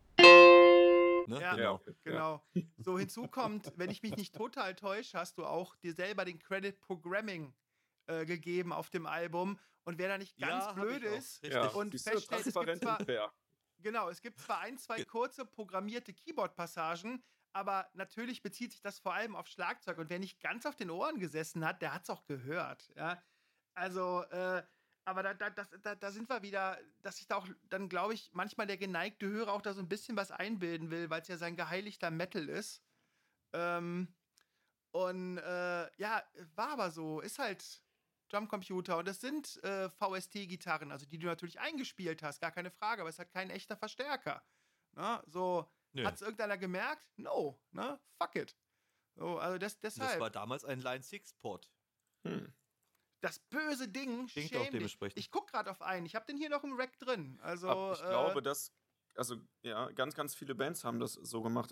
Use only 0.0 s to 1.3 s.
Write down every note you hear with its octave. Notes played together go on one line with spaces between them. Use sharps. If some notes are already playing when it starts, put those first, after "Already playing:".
F4 C5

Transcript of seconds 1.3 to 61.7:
Ne? Ja. Genau. okay. Genau. So hinzu kommt, wenn ich mich nicht total täusche, hast du auch dir selber den Credit Programming äh, gegeben auf dem Album. Und wer da nicht ganz Ja, blöd ist. Ja, Und feststellt, es gibt transparent zwar- und fair. Genau, es gibt zwar ein, zwei kurze programmierte Keyboard-Passagen, aber natürlich bezieht sich das vor allem auf Schlagzeug. Und wer nicht ganz auf den Ohren gesessen hat, der hat es auch gehört. Ja? Also, äh, aber da, da, das, da, da sind wir wieder, dass sich da auch dann, glaube ich, manchmal der geneigte Hörer auch da so ein bisschen was einbilden will, weil es ja sein geheiligter Metal ist. Ähm, und äh, ja, war aber so, ist halt Drumcomputer und das sind äh, VST-Gitarren, also die du natürlich eingespielt hast, gar keine Frage, aber es hat kein echter Verstärker. Ne? So, hat es irgendeiner gemerkt? No, ne? Fuck it. So, also das, Das deshalb. war damals ein Line-6-Port. das Das böse Ding, Klingt schäm auch dementsprechend. Ich guck gerade auf einen. Ich habe den hier noch im Rack drin. Also, Aber ich äh, glaube, dass, also ja, ganz, ganz viele Bands haben das so gemacht.